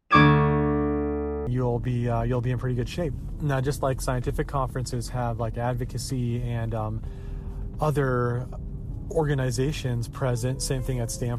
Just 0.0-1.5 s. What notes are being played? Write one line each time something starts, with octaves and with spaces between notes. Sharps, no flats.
D2 C#6 D6 G#6 E7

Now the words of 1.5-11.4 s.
you'll be uh, you'll be in pretty good shape. Now, just like scientific conferences have like advocacy and um, other organizations present, same thing at stamp